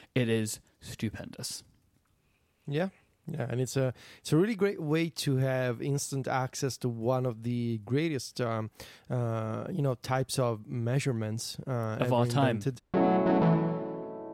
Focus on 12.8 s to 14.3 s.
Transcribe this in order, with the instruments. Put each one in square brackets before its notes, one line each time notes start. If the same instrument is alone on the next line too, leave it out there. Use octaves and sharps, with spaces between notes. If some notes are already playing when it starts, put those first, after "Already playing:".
[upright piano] B2 A3 C#4 E4 [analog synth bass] F#3
[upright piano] B2 A3 C#4 E4 [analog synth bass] F#3
[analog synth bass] E3